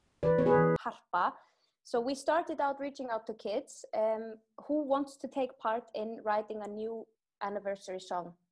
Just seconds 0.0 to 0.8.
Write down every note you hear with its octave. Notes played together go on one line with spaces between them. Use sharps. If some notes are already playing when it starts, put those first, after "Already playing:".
E3 B4 D5
B3 C#5
G#4 B4
E3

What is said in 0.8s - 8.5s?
Harpa. So we started out reaching out to kids um, who wants to take part in writing a new anniversary song